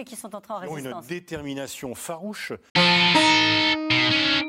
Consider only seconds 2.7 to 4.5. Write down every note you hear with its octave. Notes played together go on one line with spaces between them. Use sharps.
F3 A4 B4
D#4
B2
C#4 D4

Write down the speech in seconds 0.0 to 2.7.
Et qui sont en train en résistance. une détermination farouche